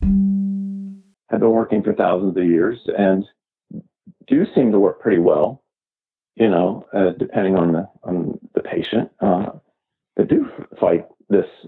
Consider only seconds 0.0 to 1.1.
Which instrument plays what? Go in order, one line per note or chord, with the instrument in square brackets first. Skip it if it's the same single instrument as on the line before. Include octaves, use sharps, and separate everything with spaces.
[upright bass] G3